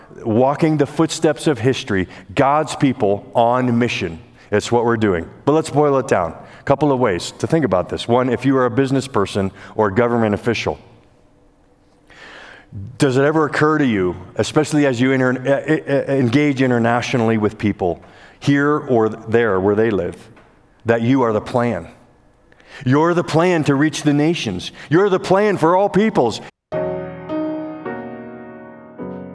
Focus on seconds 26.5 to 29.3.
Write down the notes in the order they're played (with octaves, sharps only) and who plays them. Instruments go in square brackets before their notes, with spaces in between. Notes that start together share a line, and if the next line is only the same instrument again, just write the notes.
[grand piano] E2 B2 F#3 C#4 [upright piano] D#5
[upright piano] D#4
[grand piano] B2 A#3 C#4 F#4 A#4
F#2 C#3 F#3 B3